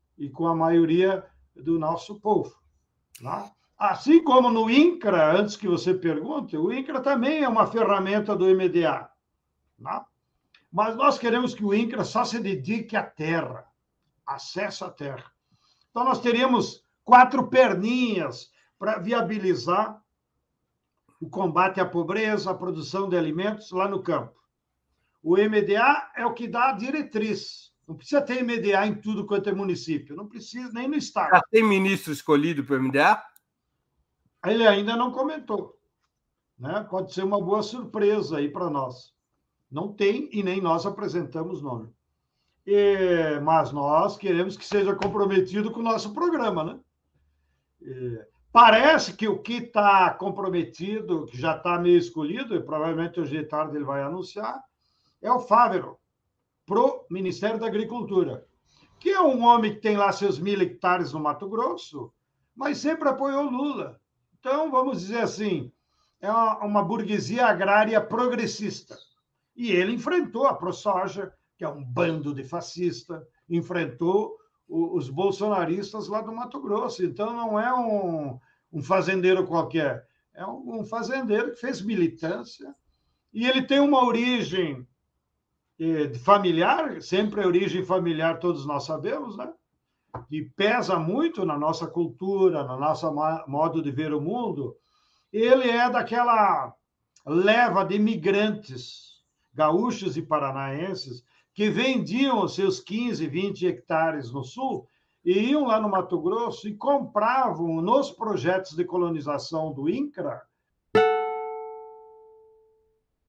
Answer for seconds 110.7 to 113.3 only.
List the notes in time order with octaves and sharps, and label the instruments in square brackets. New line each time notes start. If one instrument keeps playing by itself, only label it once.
[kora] A4 F#5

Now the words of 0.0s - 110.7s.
e com a maioria do nosso povo. Né? Assim como no INCRA, antes que você pergunte, o INCRA também é uma ferramenta do MDA. Né? Mas nós queremos que o INCRA só se dedique à terra, acesso à terra. Então, nós teríamos quatro perninhas para viabilizar o combate à pobreza, a produção de alimentos lá no campo. O MDA é o que dá a diretriz. Não precisa ter MDA em tudo quanto é município, não precisa nem no estado. Já tem ministro escolhido para o MDA? Ele ainda não comentou. Né? Pode ser uma boa surpresa aí para nós. Não tem e nem nós apresentamos nome. E, mas nós queremos que seja comprometido com o nosso programa, né? E, parece que o que está comprometido, que já está meio escolhido, e provavelmente hoje de tarde ele vai anunciar, é o Fávero, pro Ministério da Agricultura, que é um homem que tem lá seus mil hectares no Mato Grosso, mas sempre apoiou Lula. Então, vamos dizer assim, é uma, uma burguesia agrária progressista. E ele enfrentou a ProSoja, que é um bando de fascista, enfrentou os bolsonaristas lá do Mato Grosso. Então, não é um, um fazendeiro qualquer, é um, um fazendeiro que fez militância. E ele tem uma origem eh, familiar, sempre a origem familiar, todos nós sabemos, né? Que pesa muito na nossa cultura, no nosso modo de ver o mundo, ele é daquela leva de imigrantes gaúchos e paranaenses que vendiam os seus 15, 20 hectares no sul e iam lá no Mato Grosso e compravam nos projetos de colonização do INCRA